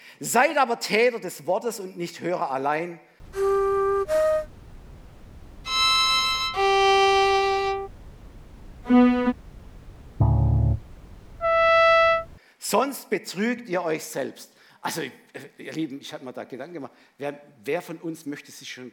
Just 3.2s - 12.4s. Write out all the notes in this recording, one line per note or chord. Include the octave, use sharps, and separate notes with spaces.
G4
D#5
C6 E6
G4
B3
D2 A2 C#3
E5